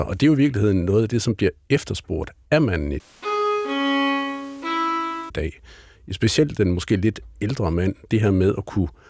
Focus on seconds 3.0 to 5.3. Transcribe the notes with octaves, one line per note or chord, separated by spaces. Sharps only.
G#4
C#4
E4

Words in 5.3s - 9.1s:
dag. Specielt den måske lidt ældre mand, det her med at kunne